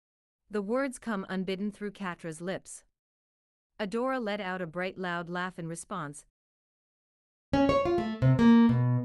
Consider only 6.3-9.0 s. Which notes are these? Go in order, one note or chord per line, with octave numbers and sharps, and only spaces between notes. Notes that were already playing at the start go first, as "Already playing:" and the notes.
C#4
C#5
F4
A3
C3
A#3
B2